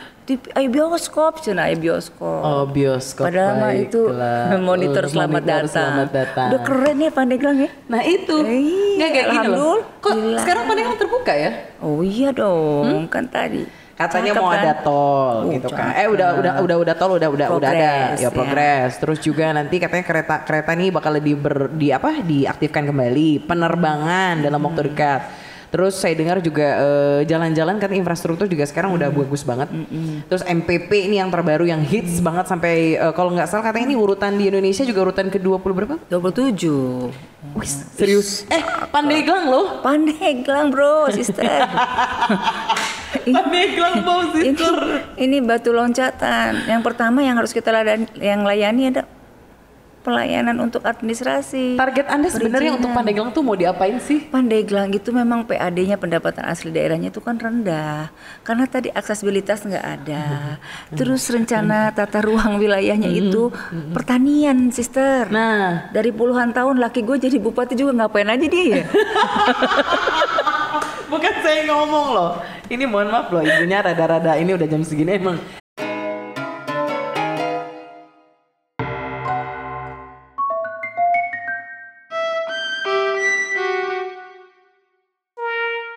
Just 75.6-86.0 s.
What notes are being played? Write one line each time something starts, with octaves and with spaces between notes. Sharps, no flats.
B2 G#3 B3 D#4
C#3 E4
D3 D4
D3 A3 B3 C#5
D#3 D#4 G#4 G5 G#5
D#4 B4 F5
C2
F#5 C6
C#6
E5
F#6
C7
F5
C#7
A#6
G6
E5
G6
G4 E5
B6
F#4 G4
A#4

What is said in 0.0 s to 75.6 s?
di ayo bioskop cina ayo bioskop oh bioskop padahal mah itu monitor, selamat, monitor datang. selamat datang udah keren ya Pandeglang ya nah itu nggak kayak gini loh kok sekarang Pandeglang terbuka ya oh iya dong hmm? kan tadi katanya Cakep, mau kan? ada tol uh, gitu kan. Eh udah udah udah udah tol udah udah udah ada ya progres. Ya. Terus juga nanti katanya kereta kereta ini bakal di ber, di apa diaktifkan kembali penerbangan dalam waktu dekat. Terus saya dengar juga uh, jalan-jalan kan infrastruktur juga sekarang udah hmm. bagus banget. Hmm. Terus MPP ini yang terbaru yang hits hmm. banget sampai uh, kalau nggak salah katanya ini urutan di Indonesia juga urutan ke-20 berapa? 27. Wih, serius? Eh, Pandeglang loh. Pandeglang, Bro, sister. Pandeglang mau sister. Ini, ini batu loncatan. Yang pertama yang harus kita layani, yang layani ada pelayanan untuk administrasi. Target Anda sebenarnya untuk Pandeglang tuh mau diapain sih? Pandeglang itu memang PAD-nya pendapatan asli daerahnya itu kan rendah. Karena tadi aksesibilitas nggak ada. Hmm. Terus rencana tata ruang wilayahnya hmm. itu hmm. pertanian, sister. Nah, dari puluhan tahun laki gue jadi bupati juga ngapain aja dia ya? Bukan saya ngomong loh. Ini mohon maaf loh, ibunya rada-rada ini udah jam segini emang